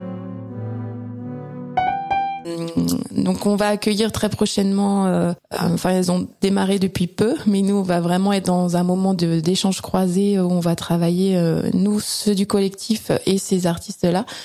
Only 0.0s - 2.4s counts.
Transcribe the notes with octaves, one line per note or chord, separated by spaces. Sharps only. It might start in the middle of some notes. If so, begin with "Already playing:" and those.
Already playing: A2 F#3 C4
A2 G3 B3
D3 F#3 B3
F#5
E3 B3 G5
G5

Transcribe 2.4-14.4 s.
hum, donc on va accueillir très prochainement. enfin elles ont démarré depuis peu, mais nous on va vraiment être dans un moment d'échange croisé où on va travailler nous ceux du collectif et ces artistes là.